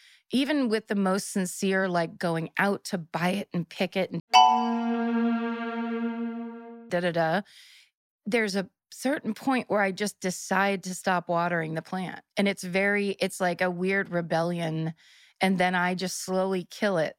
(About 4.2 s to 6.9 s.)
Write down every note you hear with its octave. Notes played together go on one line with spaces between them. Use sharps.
A#3 F#5 A5 B5